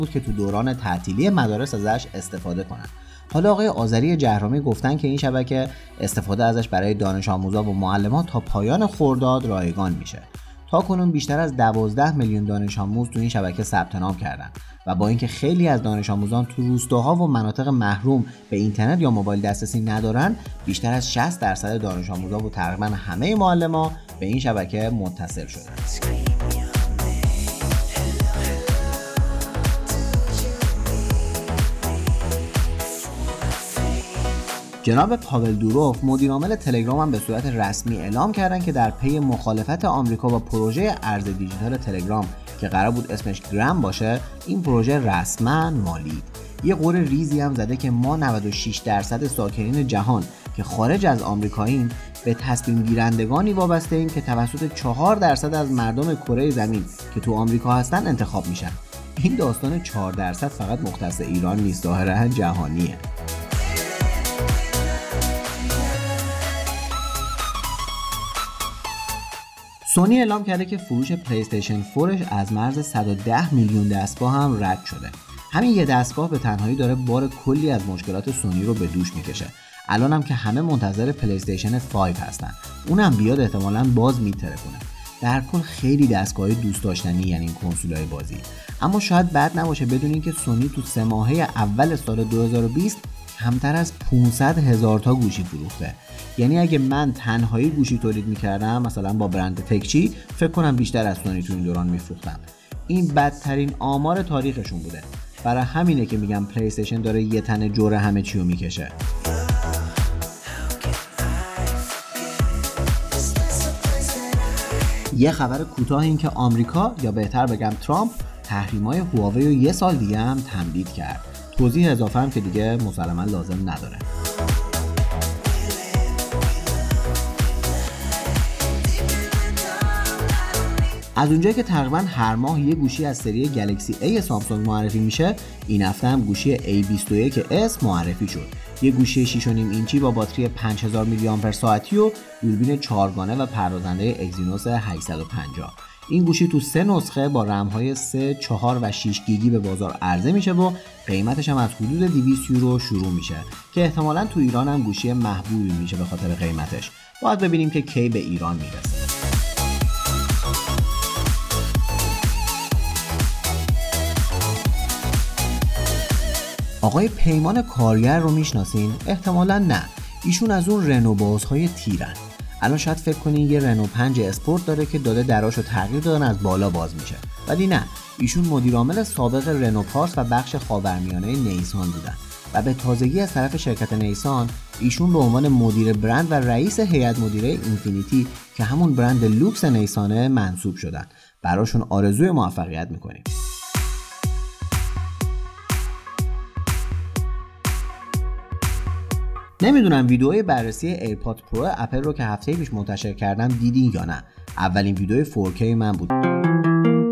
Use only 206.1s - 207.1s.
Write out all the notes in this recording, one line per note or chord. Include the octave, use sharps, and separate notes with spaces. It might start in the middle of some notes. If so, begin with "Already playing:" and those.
Already playing: C3 G4
F3
E3
E3
A#3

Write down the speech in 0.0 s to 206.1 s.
بود که تو دوران تعطیلی مدارس ازش استفاده کنن. حالا آقای آذری جهرامی گفتن که این شبکه استفاده ازش برای دانش آموزا و معلمان تا پایان خورداد رایگان میشه. تا کنون بیشتر از 12 میلیون دانش آموز تو این شبکه ثبت نام کردن و با اینکه خیلی از دانش آموزان تو روستاها و مناطق محروم به اینترنت یا موبایل دسترسی ندارن بیشتر از 60 درصد دانش آموزا و تقریبا همه معلمان به این شبکه متصل شدن. جناب پاول دوروف مدیرعامل تلگرام هم به صورت رسمی اعلام کردن که در پی مخالفت آمریکا با پروژه ارز دیجیتال تلگرام که قرار بود اسمش گرام باشه این پروژه رسما مالید یه قور ریزی هم زده که ما 96 درصد ساکنین جهان که خارج از آمریکاییم به تصمیم گیرندگانی وابسته ایم که توسط 4 درصد از مردم کره زمین که تو آمریکا هستن انتخاب میشن. این داستان 4 درصد فقط مختص ایران نیست ظاهرا جهانیه. سونی اعلام کرده که فروش پلی استیشن 4 از مرز 110 میلیون دستگاه هم رد شده. همین یه دستگاه به تنهایی داره بار کلی از مشکلات سونی رو به دوش می‌کشه. الان هم که همه منتظر پلی استیشن 5 هستن. اونم بیاد احتمالا باز میترکونه. در کل خیلی دستگاه دوست داشتنی یعنی این کنسولای بازی اما شاید بد نباشه بدونین که سونی تو سه ماهه اول سال 2020 کمتر از 500 هزار تا گوشی فروخته. یعنی اگه من تنهایی گوشی تولید می‌کردم مثلا با برند تکچی فکر کنم بیشتر از سونی تو این دوران میفروختم. این بدترین آمار تاریخشون بوده. برای همینه که میگم پلی داره یه تنه جور همه چیو می‌کشه. یه خبر کوتاه این که آمریکا یا بهتر بگم ترامپ تحریمای هواوی رو یه سال دیگه هم تمدید کرد. توضیح اضافه هم که دیگه مسلما لازم نداره. از اونجایی که تقریبا هر ماه یه گوشی از سری گلکسی A سامسونگ معرفی میشه این هفته هم گوشی A21s معرفی شد. یه گوشی 6.5 اینچی با باتری 5000 میلی آمپر ساعتی و دوربین چهارگانه و پردازنده اگزینوس 850 این گوشی تو سه نسخه با رم های 3, 4 و 6 گیگی به بازار عرضه میشه و قیمتش هم از حدود 200 یورو شروع میشه که احتمالا تو ایران هم گوشی محبوبی میشه به خاطر قیمتش. باید ببینیم که کی به ایران می‌رسه. آقای پیمان کارگر رو می‌شناسین؟ احتمالا نه. ایشون از اون رنو بازهای تیرن. الان شاید فکر کنین یه رنو 5 اسپورت داره که داده دراشو تغییر دادن از بالا باز میشه. ولی نه ایشون مدیرعامل سابق رنو پارس و بخش خاورمیانه نیسان بودن. و به تازگی از طرف شرکت نیسان ایشون به عنوان مدیر برند و رئیس هیئت مدیره اینفینیتی که همون برند لوکس نیسانه منصوب شدن. براشون آرزوی موفقیت می‌کنیم. نمی‌دونم ویدیوهای بررسی AirPod Pro اپل رو که هفته پیش منتشر کردم دیدین یا نه. اولین ویدیو 4K من بود.